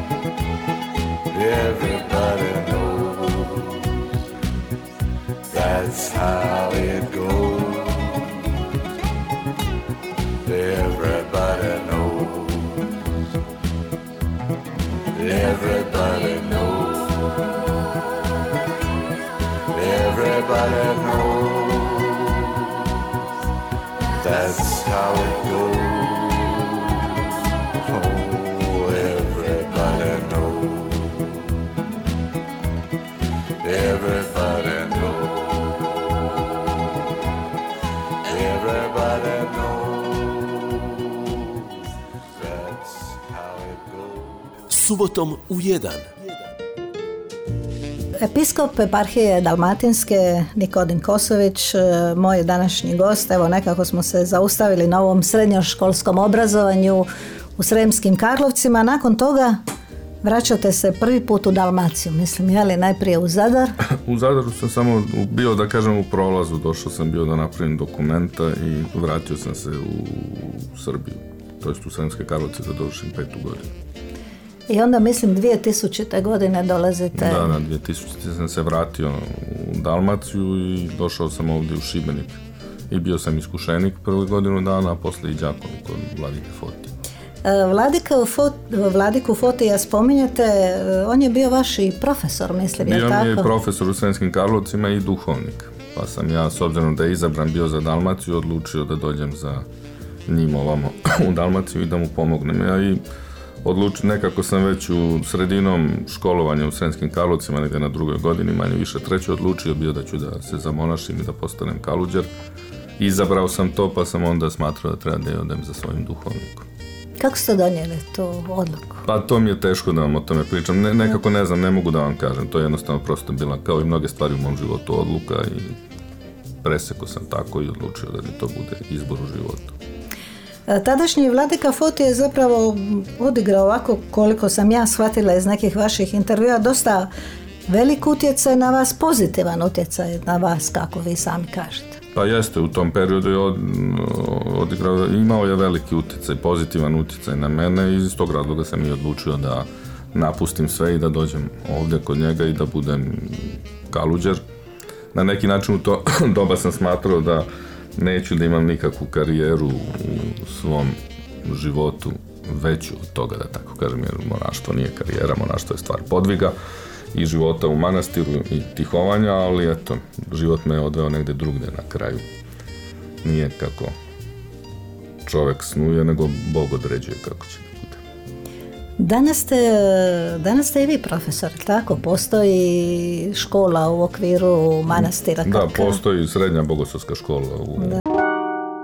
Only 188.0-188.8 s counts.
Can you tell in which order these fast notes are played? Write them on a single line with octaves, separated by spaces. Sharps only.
D#4 F#4 G4 F#5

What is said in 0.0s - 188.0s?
Everybody knows. That's how it goes. Everybody knows. Everybody knows. Everybody knows. That's how it goes. Subotom u 1. Episkop eparhije Dalmatinske Nikodim Kosović, e, moj današnji gost, evo nekako smo se zaustavili na ovom srednjoškolskom obrazovanju u Sremskim Karlovcima, nakon toga vraćate se prvi put u Dalmaciju, mislim, je li najprije u Zadar, U Zadaru sam samo bio, da kažem, u prolazu. Došao sam bio da napravim dokumenta i vratio sam se u Srbiju. To jest u Sremske Karlovce da dovršim petu godinu. i onda mislim 2000. godine dolazite Da, da, 2000. sam se vratio u Dalmaciju i došao sam ovdje u Šibenik. I bio sam iskušenik prvu godinu dana, a poslije i đakom kod Vladike Foti. E, Vladika u Fot- Vladiku Fotija spominjete, e, on je bio vaš i profesor, mislim, je Bio tako? mi je profesor u Sremskim Karlovcima i duhovnik. Pa sam ja, s obzirom da je izabran bio za Dalmaciju, odlučio da dođem za njim ovamo u Dalmaciju i da mu pomognem. Ja i odlučio, nekako sam već u sredinom školovanja u Sremskim Karlovcima, negdje na drugoj godini, manje više treće, odlučio bio da ću da se zamonašim i da postanem kaluđer. Izabrao sam to, pa sam onda smatrao da treba da odem za svojim duhovnikom. Kako ste donijeli tu odluku? Pa to mi je teško da vam o tome pričam. Ne, nekako ne znam, ne mogu da vam kažem. To je jednostavno prosto bila, kao i mnoge stvari u mom životu, odluka i preseko sam tako i odlučio da mi to bude izbor u životu. E, Tadašnji Vladika Foti je zapravo odigrao ovako koliko sam ja shvatila iz nekih vaših intervjua dosta velik utjecaj na vas, pozitivan utjecaj na vas kako vi sami kažete. Pa jeste, u tom periodu je od, odigrao, imao je veliki utjecaj, pozitivan utjecaj na mene i iz tog razloga sam i odlučio da napustim sve i da dođem ovdje kod njega i da budem kaluđer. Na neki način u to doba sam smatrao da neću da imam nikakvu karijeru u svom životu veću od toga, da tako kažem, jer monaštvo nije karijera, monaštvo je stvar podviga i života u manastiru i tihovanja, ali eto, život me je odveo negdje drugdje na kraju. Nije kako čovjek snuje, nego Bog određuje kako će da bude. Danas ste, danas ste i vi profesor, tako? Postoji škola u okviru manastira Da, Krka. postoji srednja bogoslovska škola u,